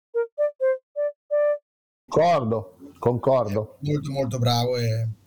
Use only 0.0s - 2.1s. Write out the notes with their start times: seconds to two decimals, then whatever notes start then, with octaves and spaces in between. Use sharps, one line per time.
0.15 A#4
0.38 D5
0.61 C5
0.96 D5
1.31 D5